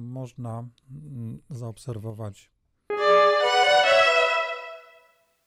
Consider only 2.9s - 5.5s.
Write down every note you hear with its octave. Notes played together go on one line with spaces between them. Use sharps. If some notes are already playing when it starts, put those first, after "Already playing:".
Already playing: G#4
D5
B4 F#5
D5
C#5 E5
B4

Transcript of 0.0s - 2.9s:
można zaobserwować